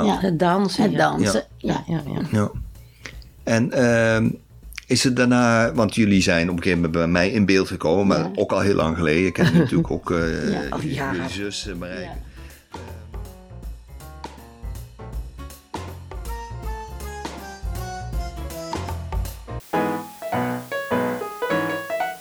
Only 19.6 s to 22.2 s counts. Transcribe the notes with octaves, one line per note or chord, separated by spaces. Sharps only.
G#2 E3 G#3 B3 G#5
E5
B1 B2 B3 F#5
C#5
B1 B2 G#3 B3 B4
G#4
B4
G#2 E3 C#4 C#5
C#5
E5
F#5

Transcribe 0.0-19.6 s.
Ja. het dansen. Het ja. dansen. Ja. Ja, ja. Ja. En ehm, is het daarna, want jullie zijn op een gegeven moment bij mij in beeld gekomen, maar Ja. ook al heel lang geleden. Ik ken je natuurlijk ook eh Ja. Oh, ja. jullie zus Marijke.